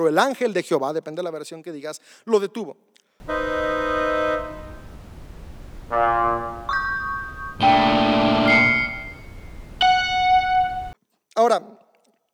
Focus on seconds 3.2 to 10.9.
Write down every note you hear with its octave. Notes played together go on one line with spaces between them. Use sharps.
D#4 B4 C5 D#5 E5
A#2
C#6 D#6 G6
A#2 A3 D4 G5 G7
F6 C7 C#7
F#5